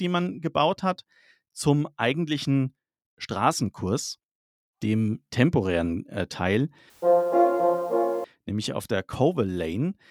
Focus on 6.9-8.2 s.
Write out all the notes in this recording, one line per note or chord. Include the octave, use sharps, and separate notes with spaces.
F3
A#3 C#4 F4
F3
A#3 C#4 F4